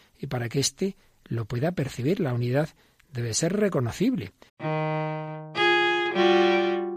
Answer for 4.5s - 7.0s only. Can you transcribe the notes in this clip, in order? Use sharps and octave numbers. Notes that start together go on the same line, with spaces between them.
D#3
F4 G#4
G3 F4 F#4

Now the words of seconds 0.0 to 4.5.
Y para que éste lo pueda percibir, la unidad debe ser reconocible